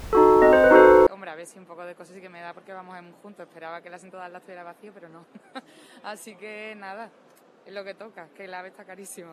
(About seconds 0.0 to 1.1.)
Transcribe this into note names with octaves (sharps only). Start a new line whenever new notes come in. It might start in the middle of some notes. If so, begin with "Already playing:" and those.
D#4 F#4 A4
C4 D#5
C5
B4
D#4 F#4 A4 C5